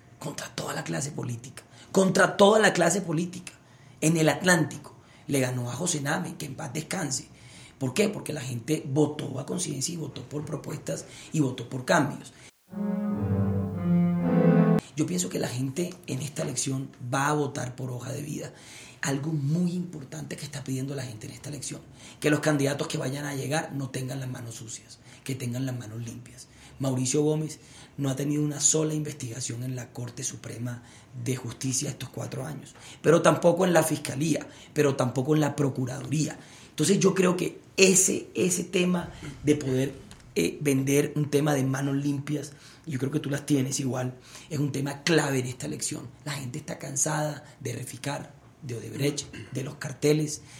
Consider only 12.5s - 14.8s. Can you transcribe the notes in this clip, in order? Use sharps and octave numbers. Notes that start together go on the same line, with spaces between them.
F#3 G#3
A1 G2 D3
F3
E3 F3 G#3 A3 B3 C4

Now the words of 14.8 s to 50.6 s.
Yo pienso que la gente en esta elección va a votar por hoja de vida. Algo muy importante que está pidiendo la gente en esta elección, que los candidatos que vayan a llegar no tengan las manos sucias, que tengan las manos limpias. Mauricio Gómez no ha tenido una sola investigación en la Corte Suprema de Justicia estos cuatro años, pero tampoco en la Fiscalía, pero tampoco en la Procuraduría. Entonces yo creo que ese, ese tema de poder eh, vender un tema de manos limpias, yo creo que tú las tienes igual, es un tema clave en esta elección. La gente está cansada de reficar, de Odebrecht, de los carteles.